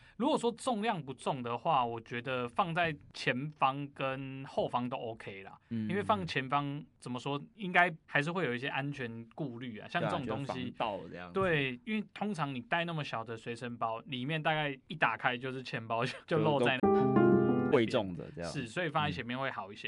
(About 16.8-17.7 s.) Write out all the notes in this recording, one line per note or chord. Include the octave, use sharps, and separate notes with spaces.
G#3 G4
C3
G#3 F4
G#3
B3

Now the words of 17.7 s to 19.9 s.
贵重的这样。是，所以放在前面会好一些。